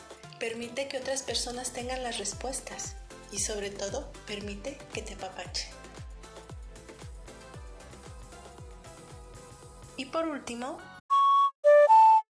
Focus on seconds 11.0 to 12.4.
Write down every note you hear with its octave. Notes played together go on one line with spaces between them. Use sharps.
C#6
D5
A5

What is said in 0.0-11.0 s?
Permite que otras personas tengan las respuestas. Y sobre todo, permite que te apapache. Y por último,